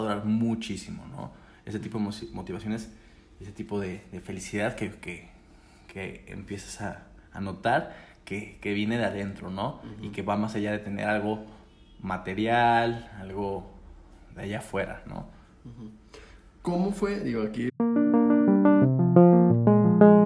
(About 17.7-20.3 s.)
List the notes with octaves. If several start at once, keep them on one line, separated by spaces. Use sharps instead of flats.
A#3
D4
A#3
D4
G3
D4
C3
F3
F3
A#3
A#2
G#3
F3
G#3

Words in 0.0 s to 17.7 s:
durar muchísimo, ¿no? Ese tipo de motivaciones, ese tipo de, de felicidad que, que, que empiezas a, a notar que, que, viene de adentro, ¿no? Y que va más allá de tener algo material, algo de allá afuera, ¿no? ¿Cómo fue? Digo, aquí